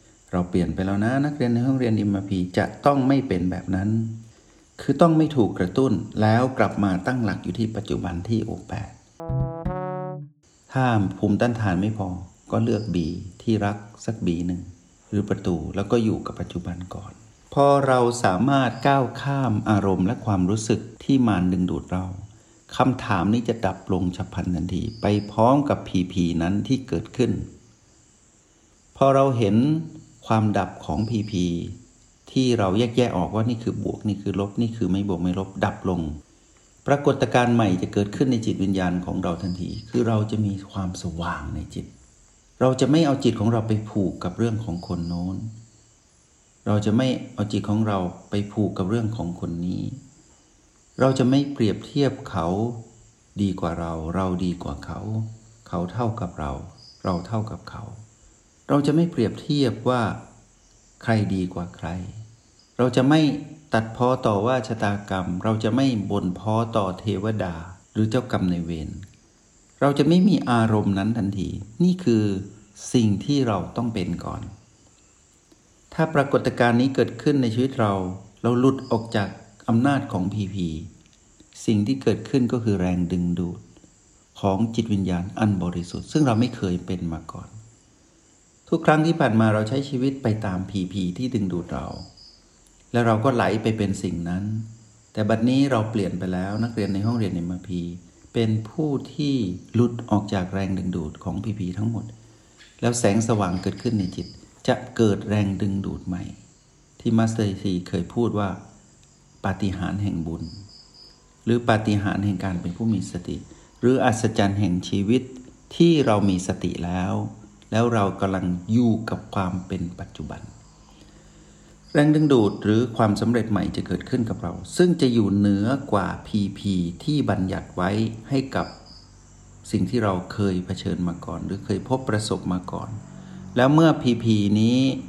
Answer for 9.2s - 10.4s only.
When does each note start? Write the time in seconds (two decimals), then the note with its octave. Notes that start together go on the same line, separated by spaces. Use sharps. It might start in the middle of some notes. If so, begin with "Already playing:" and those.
Already playing: E3
9.29 C3
9.40 D3
9.65 D3 F#3